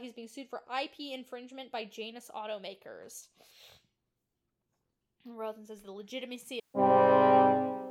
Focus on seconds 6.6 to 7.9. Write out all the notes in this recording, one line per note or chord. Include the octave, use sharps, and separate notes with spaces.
G#2 C3 G3 C4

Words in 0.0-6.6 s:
he's being sued for IP infringement by Janus Automakers. And Rosen says the legitimacy